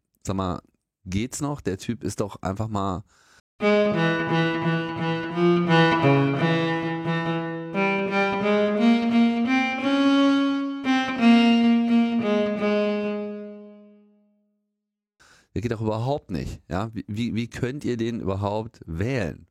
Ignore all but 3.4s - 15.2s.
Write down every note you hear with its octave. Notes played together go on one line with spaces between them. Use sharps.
G#3
E3
E3
E3
E3
F3
E3
C#3
E3
E3
G3
G3
G#3
A#3
A#3
C4
C#4
C4
A#3
A#3
G#3
G#3